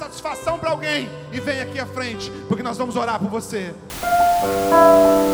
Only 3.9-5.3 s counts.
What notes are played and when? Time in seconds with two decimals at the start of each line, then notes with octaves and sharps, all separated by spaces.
4.03 F5
4.20 A5
4.42 G2
4.71 E4
5.04 A5